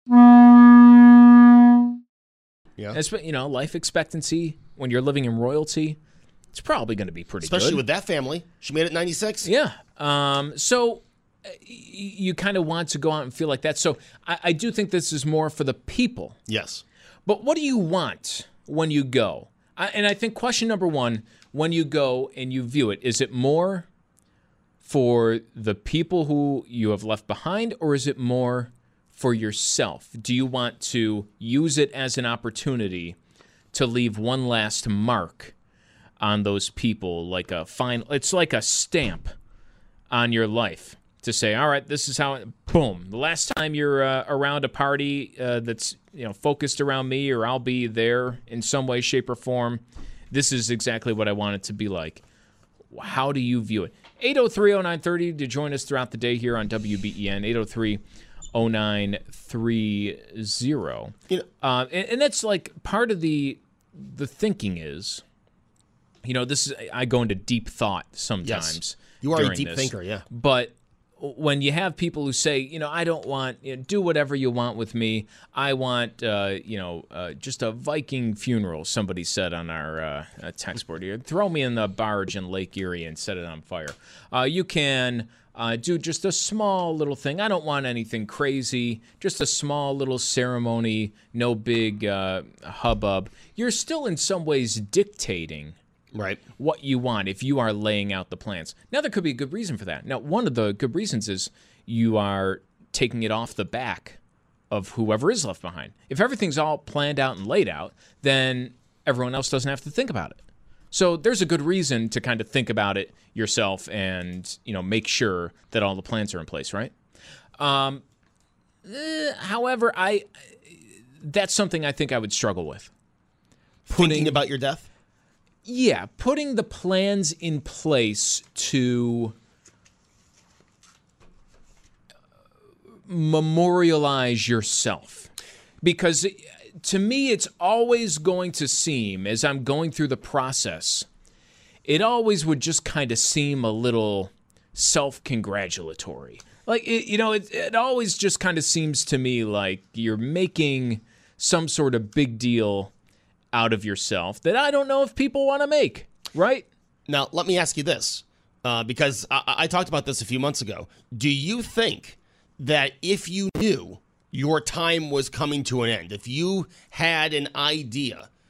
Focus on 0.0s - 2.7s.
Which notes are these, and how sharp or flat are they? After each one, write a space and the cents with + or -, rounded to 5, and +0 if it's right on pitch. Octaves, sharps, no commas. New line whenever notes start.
B3 -40